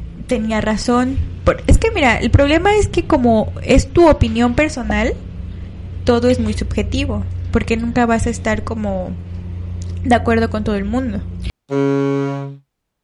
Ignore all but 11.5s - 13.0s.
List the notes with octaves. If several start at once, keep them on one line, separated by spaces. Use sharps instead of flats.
C#3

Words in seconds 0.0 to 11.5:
tenía razón. Es que mira, el problema es que como es tu opinión personal, todo es muy subjetivo, porque nunca vas a estar como de acuerdo con todo el mundo.